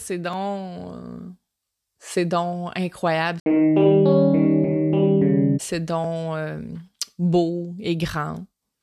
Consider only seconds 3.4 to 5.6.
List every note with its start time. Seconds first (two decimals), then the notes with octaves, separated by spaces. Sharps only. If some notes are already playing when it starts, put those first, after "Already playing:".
3.46 D#3
3.76 G3
4.06 C#4
4.34 D#3
4.64 D#3
4.93 G3
5.21 C#3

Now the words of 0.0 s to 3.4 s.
c'est donc, euh, c'est donc incroyable,